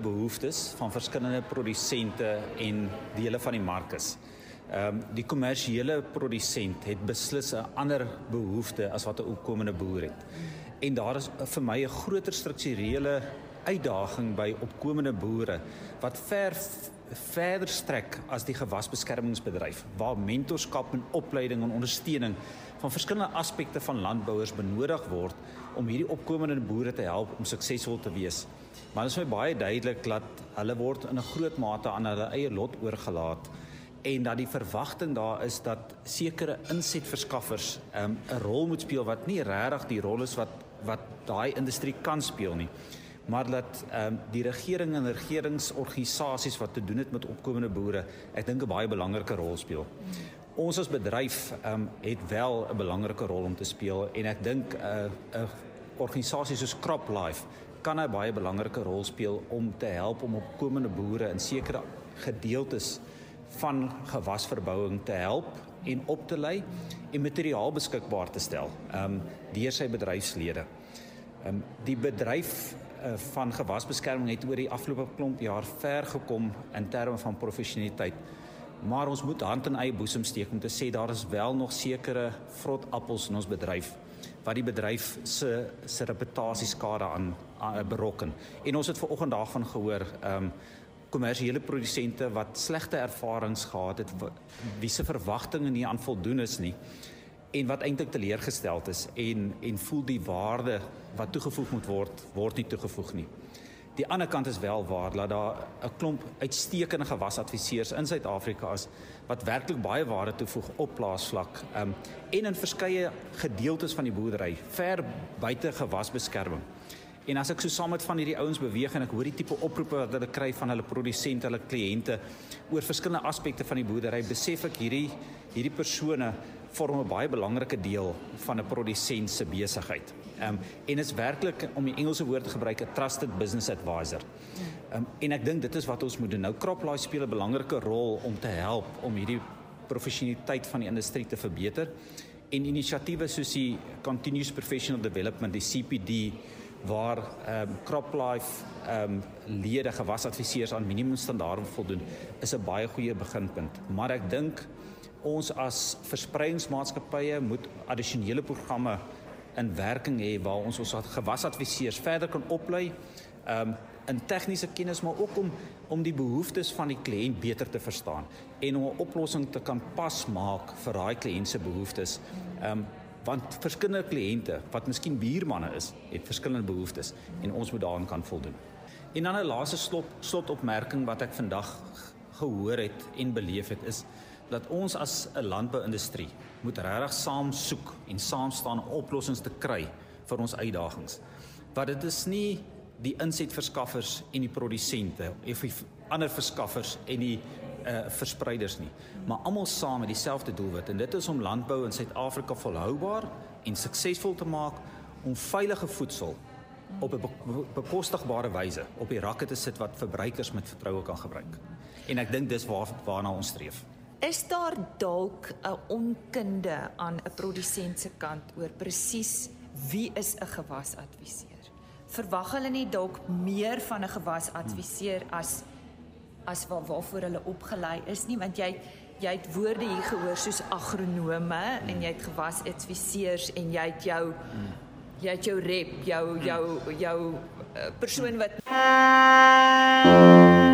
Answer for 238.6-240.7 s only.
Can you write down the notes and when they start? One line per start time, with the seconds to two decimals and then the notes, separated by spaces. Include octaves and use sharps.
238.70 C4
240.04 F2